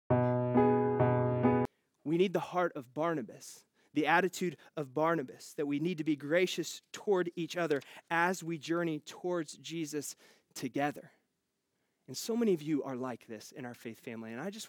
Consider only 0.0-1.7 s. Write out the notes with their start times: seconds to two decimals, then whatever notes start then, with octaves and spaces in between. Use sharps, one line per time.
0.10 B2
0.55 B3 G#4
1.00 B2
1.43 B3 G#4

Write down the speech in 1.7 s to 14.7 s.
We need the heart of Barnabas, the attitude of Barnabas, that we need to be gracious toward each other as we journey towards Jesus together. And so many of you are like this in our faith family, and I just